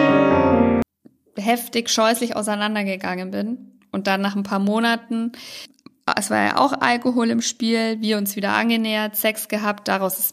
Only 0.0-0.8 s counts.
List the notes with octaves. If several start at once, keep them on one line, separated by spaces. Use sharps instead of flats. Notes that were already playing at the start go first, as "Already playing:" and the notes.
Already playing: D3 C#4 D#4
G3
F2
A#3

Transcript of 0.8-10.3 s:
heftig, scheußlich auseinandergegangen bin und dann nach ein paar Monaten, es war ja auch Alkohol im Spiel, wir uns wieder angenähert, Sex gehabt, daraus ist